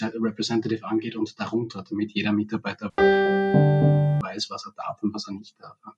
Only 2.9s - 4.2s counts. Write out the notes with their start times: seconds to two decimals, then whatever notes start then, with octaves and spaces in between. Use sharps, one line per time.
2.98 G3 G4
3.26 G3
3.54 D3
3.82 D3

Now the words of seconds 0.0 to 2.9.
Representative angeht und darunter, damit jeder Mitarbeiter